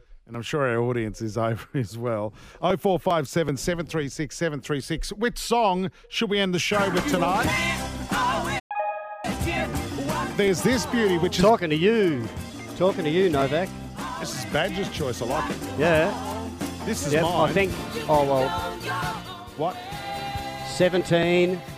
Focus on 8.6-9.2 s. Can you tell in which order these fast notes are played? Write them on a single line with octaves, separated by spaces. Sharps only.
G#5 D#6 D#5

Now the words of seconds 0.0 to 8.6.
and I'm sure our audience is over as well. 0457 736 736. Which song should we end the show with tonight?